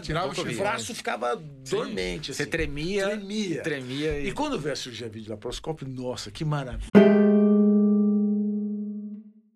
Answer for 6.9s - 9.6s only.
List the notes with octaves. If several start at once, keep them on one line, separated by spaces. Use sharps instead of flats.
G#3 A3 G4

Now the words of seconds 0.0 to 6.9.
tirava pouco o braço ficava dormente. Você assim. tremia, tremia. tremia e, E quando veio a cirurgia videolaparoscópio, nossa, que maravilha.